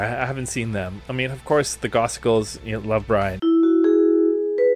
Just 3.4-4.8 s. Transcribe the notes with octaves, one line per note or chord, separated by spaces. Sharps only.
E4
F#4
G#4
B4